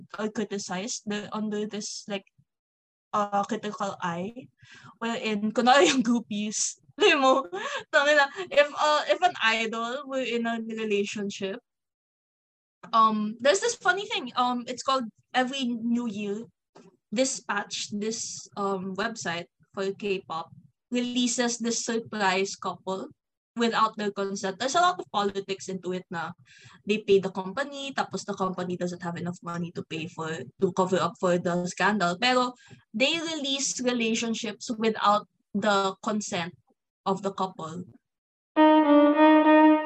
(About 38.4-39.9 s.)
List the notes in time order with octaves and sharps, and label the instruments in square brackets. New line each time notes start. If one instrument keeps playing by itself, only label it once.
[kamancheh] D#4
D4
D#4
D#4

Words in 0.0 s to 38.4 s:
are criticized. They're under this like uh, critical eye, wherein kunwari yung groupies, mo, if uh, if an idol were in a relationship, um, there's this funny thing. Um, it's called every New Year. Dispatch this um website for K-pop releases this surprise couple without their consent. There's a lot of politics into it na they pay the company, tapos the company doesn't have enough money to pay for, to cover up for the scandal. Pero they release relationships without the consent of the couple.